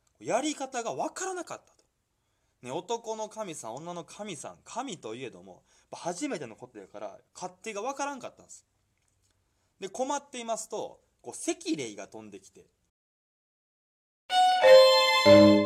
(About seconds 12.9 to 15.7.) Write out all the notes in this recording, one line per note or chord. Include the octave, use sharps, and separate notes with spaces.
F#5
C5 D#5 A5 C6
G#2 D5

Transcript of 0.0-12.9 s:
やり方が分からなかったと、ね、男の神さん女の神さん神といえども初めてのことやから勝手が分からんかったんです。で困っていますとこう赤霊が飛んできて